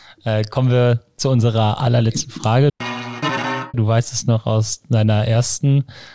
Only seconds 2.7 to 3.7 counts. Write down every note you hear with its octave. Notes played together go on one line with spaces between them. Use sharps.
A#2
C#3
B2
A#2
B2